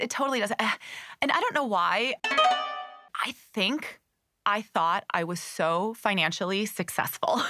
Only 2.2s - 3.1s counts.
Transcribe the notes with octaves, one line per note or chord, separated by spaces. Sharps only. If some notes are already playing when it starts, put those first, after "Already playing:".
A4
C#4
D#5
F#5
D5